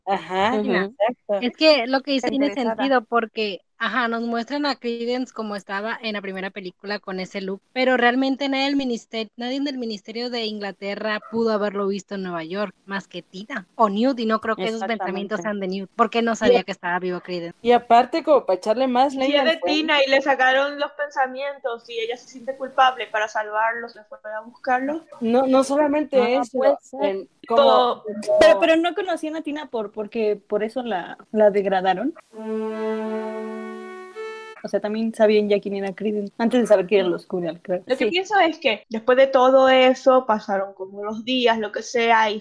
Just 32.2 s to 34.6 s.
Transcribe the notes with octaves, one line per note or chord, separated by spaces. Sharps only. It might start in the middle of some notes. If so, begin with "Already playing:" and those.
A3
E4
F#4
A4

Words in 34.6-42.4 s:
O sea, también sabían ya quién era Credence antes de saber quién era los Curial, creo. Lo que Sí. pienso es que después de todo eso pasaron como los días, lo que sea, y